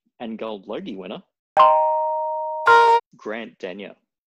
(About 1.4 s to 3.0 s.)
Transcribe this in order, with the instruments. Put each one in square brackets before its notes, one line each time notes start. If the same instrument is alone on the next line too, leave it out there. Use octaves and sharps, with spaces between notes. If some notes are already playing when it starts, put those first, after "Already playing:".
[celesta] D#5 A#5 [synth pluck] G5 C6
[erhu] A#4 [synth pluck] C6 F6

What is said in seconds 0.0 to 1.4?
and Gold Logie winner,